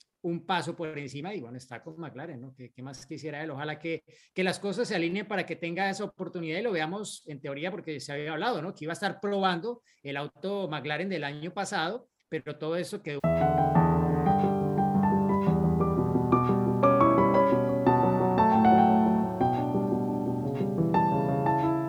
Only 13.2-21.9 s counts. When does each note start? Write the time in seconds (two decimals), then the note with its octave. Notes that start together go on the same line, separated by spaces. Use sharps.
13.24 E2 E5
13.41 D3 F#5
13.58 D3 G5
13.75 E2 A5
13.92 D3
14.09 D3
14.26 G2 G5
14.43 G3
14.61 D3
14.77 G3 G5
14.95 G2
15.03 A5
15.12 G3
15.29 G3 B5
15.47 E2
15.64 E2
15.80 G3 D6
15.98 B2
16.15 B2
16.32 B2 D6
16.49 G3
16.67 B2
16.83 C#4 D6
17.01 E4 C#6
17.18 G3 B5
17.34 C#4 B5
17.52 B2
17.69 C#4
17.86 B2 A5
18.03 F#3
18.20 F#3
18.38 A3 A5
18.52 A2 G5
18.65 F#5
18.72 F#3
18.78 G5
18.89 A2
19.06 F#3
19.23 A2
19.40 B2 G5
19.57 D4
19.74 G3
19.92 B2
20.08 D4
20.27 B2
20.43 C#3
20.60 G3
20.78 E3
20.94 G3 A5
21.12 C#3
21.29 C#3
21.45 E4 A5
21.63 E4